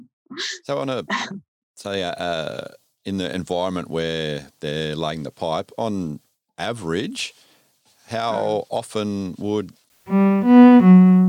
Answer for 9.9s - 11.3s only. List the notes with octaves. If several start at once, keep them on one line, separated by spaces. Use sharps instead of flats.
G3
B3
F#3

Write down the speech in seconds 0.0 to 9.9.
so, on a say, uh, in the environment where they're laying the pipe, on average, how hmm. often would